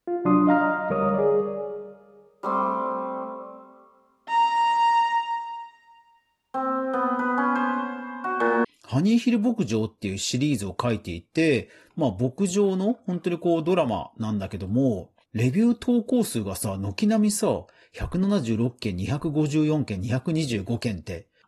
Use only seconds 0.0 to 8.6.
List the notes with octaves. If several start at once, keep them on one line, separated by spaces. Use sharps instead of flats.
F4
C2 F#3 D4 C6 D#6
D#5 F5 A#5 F6
D2 G3 A#4 C#5 D#6
G#4 D5
G3 A3 C4
A#5
C4
B3
B4
C#4
C5
F#4
A#2